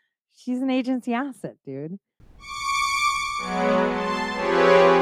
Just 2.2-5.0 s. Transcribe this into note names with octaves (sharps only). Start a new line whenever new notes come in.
C#6 D6 C#7 D7
F#3 G#3 B3
A5 C6
F3 C4 G4 G#4 B4 C#5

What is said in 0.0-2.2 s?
she's an agency asset, dude.